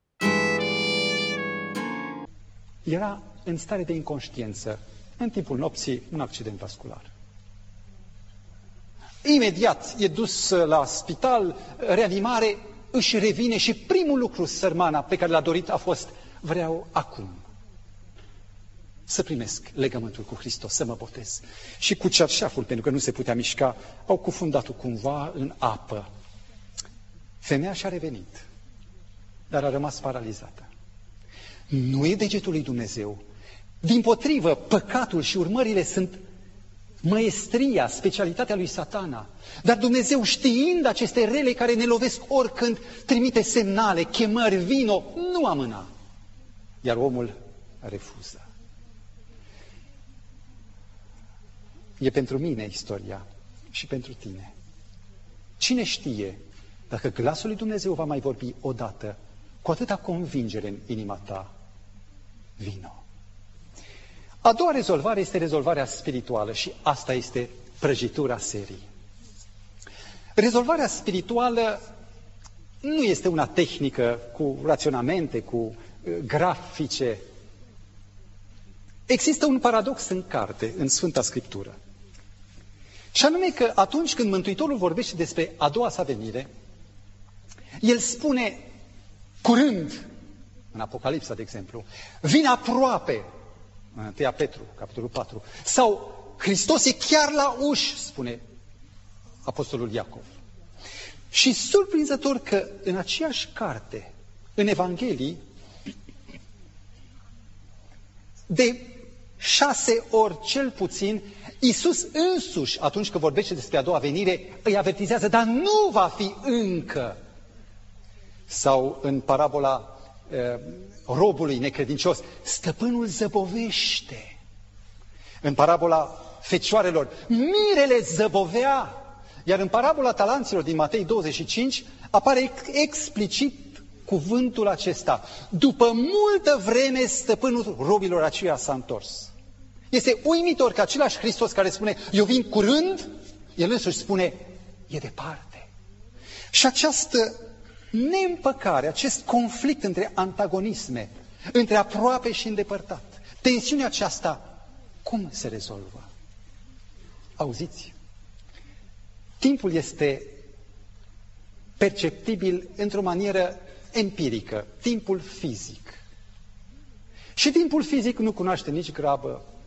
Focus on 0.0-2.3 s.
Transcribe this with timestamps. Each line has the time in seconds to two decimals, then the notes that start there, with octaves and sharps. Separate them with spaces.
0.21 G2 E3 G#3 B3 D4 E5
0.59 D5
1.36 C#5
1.75 F#2 D3 F3 A#3 C#4 C#5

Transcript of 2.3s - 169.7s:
Era în stare de inconștiență. În timpul nopții, un accident vascular. Imediat e dus la spital, reanimare, își revine și primul lucru sărmana pe care l-a dorit a fost vreau acum să primesc legământul cu Hristos, să mă botez. Și cu cerșaful, pentru că nu se putea mișca, au cufundat-o cumva în apă. Femeia și-a revenit, dar a rămas paralizată. Nu e degetul lui Dumnezeu. Din potrivă, păcatul și urmările sunt măestria, specialitatea lui satana. Dar Dumnezeu, știind aceste rele care ne lovesc oricând, trimite semnale, chemări, vino, nu amâna. Iar omul refuză. E pentru mine istoria și pentru tine. Cine știe dacă glasul lui Dumnezeu va mai vorbi odată cu atâta convingere în inima ta, vino. A doua rezolvare este rezolvarea spirituală și asta este prăjitura serii. Rezolvarea spirituală nu este una tehnică cu raționamente, cu uh, grafice. Există un paradox în carte, în Sfânta Scriptură. Și anume că atunci când Mântuitorul vorbește despre a doua sa venire, el spune curând, în Apocalipsa, de exemplu, vine aproape, în 1 Petru, capitolul 4, sau Hristos e chiar la uși, spune Apostolul Iacov. Și surprinzător că în aceeași carte, în Evanghelii, de șase ori cel puțin, Iisus însuși, atunci când vorbește despre a doua venire, îi avertizează, dar nu va fi încă. Sau în parabola uh, robului necredincios, stăpânul zăbovește. În parabola fecioarelor, mirele zăbovea. Iar în parabola talanților din Matei 25 apare explicit cuvântul acesta. După multă vreme stăpânul robilor aceia s-a întors. Este uimitor că același Hristos care spune, eu vin curând, el însuși spune, e departe. Și această neîmpăcare, acest conflict între antagonisme, între aproape și îndepărtat, tensiunea aceasta Cum se rezolvă? Auziți? Timpul este perceptibil într-o manieră empirică, timpul fizic. Și timpul fizic nu cunoaște nici grabă,